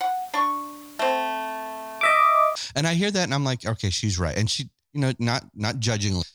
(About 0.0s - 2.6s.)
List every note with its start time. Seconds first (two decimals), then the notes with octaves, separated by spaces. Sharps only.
0.01 F#5
0.34 D4 C#6
0.99 A3 C4
2.01 D#5 E5 D6